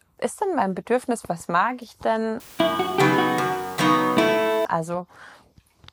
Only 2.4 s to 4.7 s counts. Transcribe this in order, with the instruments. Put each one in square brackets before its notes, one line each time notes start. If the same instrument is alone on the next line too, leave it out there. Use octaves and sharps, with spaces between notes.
[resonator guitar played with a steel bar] F#2 [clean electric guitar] E4
[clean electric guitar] F#4
[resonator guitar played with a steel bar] C#3 F#3 B3 D#4 [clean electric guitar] G4
[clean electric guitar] F#4
[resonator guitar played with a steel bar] F#2
C#3 F#3 B3 D#4
[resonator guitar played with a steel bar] A3 [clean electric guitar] E4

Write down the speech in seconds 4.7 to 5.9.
Also,